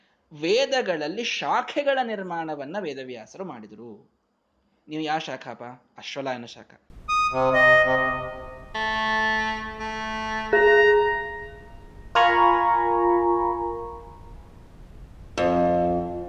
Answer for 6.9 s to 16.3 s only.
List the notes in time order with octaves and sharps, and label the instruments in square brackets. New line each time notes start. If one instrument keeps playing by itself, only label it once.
[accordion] D#6
C3
D#5
C3
[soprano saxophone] A3
A3
[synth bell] G#4 [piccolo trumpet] A#5
[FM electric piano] F4 A#4 G#5 A#5 B5 C#6
[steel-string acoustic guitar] F2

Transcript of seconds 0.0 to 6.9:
ವೇದಗಳಲ್ಲಿ ಶಾಖೆಗಳ ನಿರ್ಮಾಣವನ್ನ ವೇದವ್ಯಾಸರು ಮಾಡಿದರು. ನೀವು ಯಾವ ಶಾಖಾಪ ಅಶ್ವಲಾಯನ ಶಾಖ.